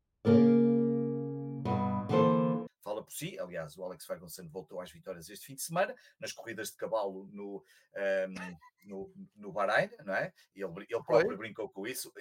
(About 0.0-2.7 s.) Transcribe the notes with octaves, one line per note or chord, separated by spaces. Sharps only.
C#3 A#3 A#4 D5
G2 B2
D3 E3 A#3 B3 A4 C5